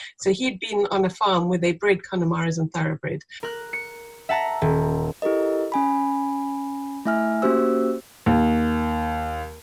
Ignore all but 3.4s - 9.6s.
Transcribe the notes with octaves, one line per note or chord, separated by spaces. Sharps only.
A#4 F#6
C#7
E5 F#5 A5 A#5
D#1
E4 G4 A4 A#4 D#5
C#4 G#5 B5
A3 E4 E5 G#5 F6
A#3 C#4 F#4 G4 C5 E6
D#2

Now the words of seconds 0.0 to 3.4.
So he'd been on a farm where they bred Connemaras and thoroughbred